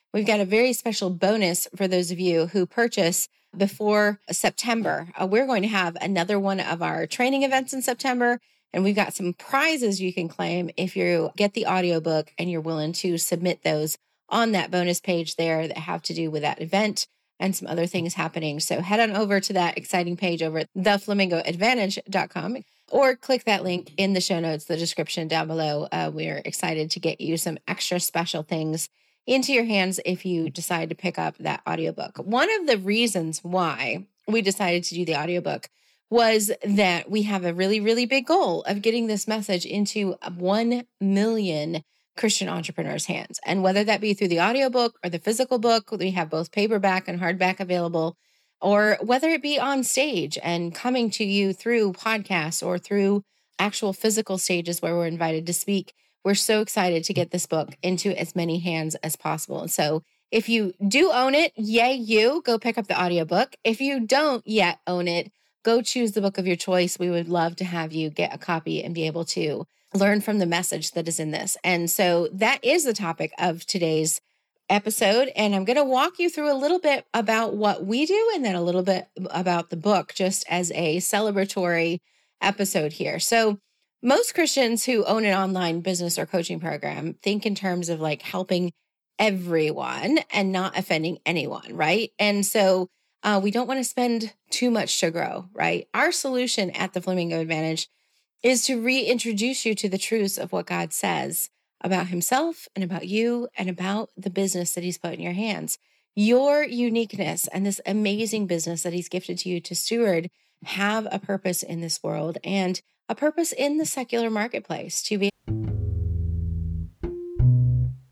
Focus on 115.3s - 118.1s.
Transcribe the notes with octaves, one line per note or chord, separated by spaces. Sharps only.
A2
G#1 E2
F4
C#2 B2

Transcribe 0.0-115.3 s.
We've got a very special bonus for those of you who purchase before September. Uh, we're going to have another one of our training events in September. And we've got some prizes you can claim if you get the audiobook and you're willing to submit those on that bonus page there that have to do with that event and some other things happening. So head on over to that exciting page over at theflamingoadvantage.com or click that link in the show notes, the description down below. Uh, we're excited to get you some extra special things into your hands if you decide to pick up that audiobook. One of the reasons why we decided to do the audiobook was that we have a really, really big goal of getting this message into 1 million Christian entrepreneurs' hands. And whether that be through the audiobook or the physical book, we have both paperback and hardback available, or whether it be on stage and coming to you through podcasts or through actual physical stages where we're invited to speak. We're so excited to get this book into as many hands as possible. And so if you do own it, yay, you go pick up the audiobook. If you don't yet own it, go choose the book of your choice. We would love to have you get a copy and be able to learn from the message that is in this. And so that is the topic of today's episode. And I'm going to walk you through a little bit about what we do and then a little bit about the book just as a celebratory episode here. So, most Christians who own an online business or coaching program think in terms of like helping everyone and not offending anyone, right? And so uh, we don't want to spend too much to grow, right? Our solution at the Flamingo Advantage is to reintroduce you to the truths of what God says about Himself and about you and about the business that He's put in your hands. Your uniqueness and this amazing business that He's gifted to you to steward have a purpose in this world and a purpose in the secular marketplace to be